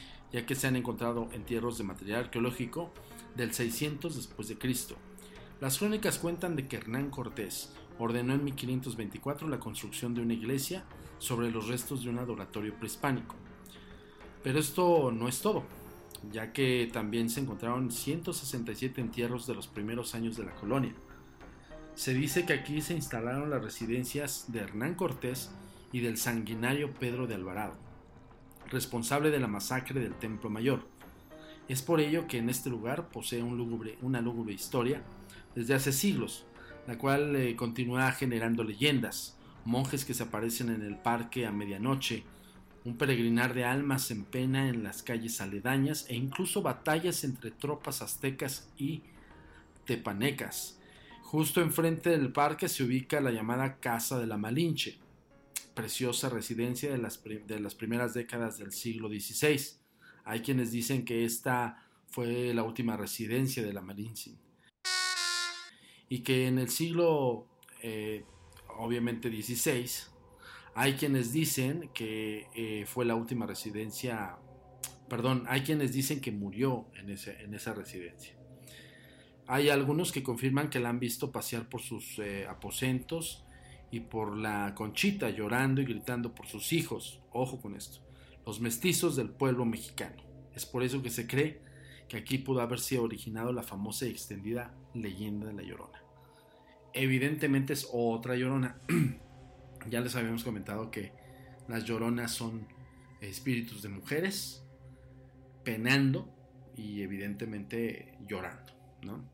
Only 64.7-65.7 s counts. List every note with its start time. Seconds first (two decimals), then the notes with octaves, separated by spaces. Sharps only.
64.85 F#4
65.16 F4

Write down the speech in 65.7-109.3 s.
y que en el siglo, eh, obviamente, XVI, hay quienes dicen que eh, fue la última residencia, perdón, hay quienes dicen que murió en, ese, en esa residencia. Hay algunos que confirman que la han visto pasear por sus eh, aposentos y por la Conchita llorando y gritando por sus hijos. Ojo con esto. Los mestizos del pueblo mexicano. Es por eso que se cree que aquí pudo haber sido originado la famosa y extendida leyenda de la Llorona. Evidentemente es otra Llorona. ya les habíamos comentado que las Lloronas son espíritus de mujeres penando y evidentemente llorando.